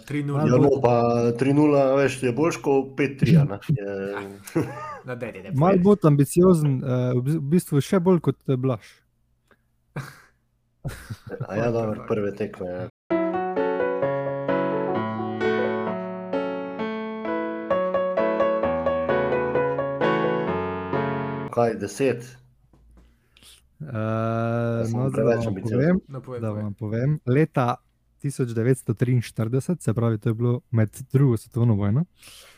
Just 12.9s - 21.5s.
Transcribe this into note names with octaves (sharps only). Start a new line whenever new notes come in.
F#3 E4
F#4
C#4 F#4 A4
B4
C#3 C#5
C#5
F#3 C#4 E4 B4 C#5
A4
F#4
A2 E4
F#4
A3 F#4 A4
B4
C#5
F#3 E5
C#4 A4
A3
E4 B4
F#3 C#5
C#5
A3 E4 B4 C#5 E5
C#5
E2 C#5
C#5
C#3 A3 F#4 B4 C#5
B4
C#3 B4
C#5
E3 A3 F#4 B4 C#5
B4
F#2 A4
C#3 A3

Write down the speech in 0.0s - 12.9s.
3-0. Malo Ja, no, pa 3-0, veš, je boljš kot 5-3. a ne. Je- Na deri, ne Mal bolj ambiciozen, uh, v bistvu še bolj kot eh, Blaž. A ja, dobro, prve tekme.